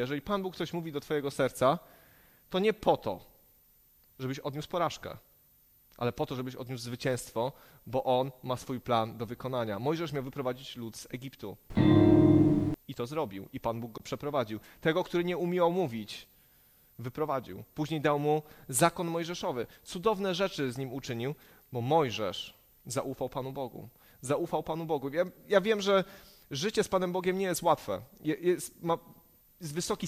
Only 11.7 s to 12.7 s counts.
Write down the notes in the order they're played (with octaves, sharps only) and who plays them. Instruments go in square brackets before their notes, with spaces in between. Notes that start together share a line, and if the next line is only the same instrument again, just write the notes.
[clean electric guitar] G#2 D3 E3 F3